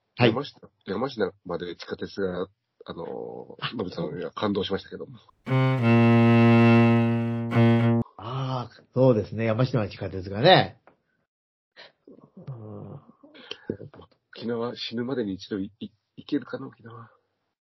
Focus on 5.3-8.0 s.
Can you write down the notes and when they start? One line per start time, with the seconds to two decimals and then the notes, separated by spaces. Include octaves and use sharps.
5.48 C3
5.82 A#2
7.52 A#2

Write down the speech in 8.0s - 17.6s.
ああ、そうですね。山下の地下鉄がね。うん沖縄死ぬまでに一度いい行けるかな、沖縄。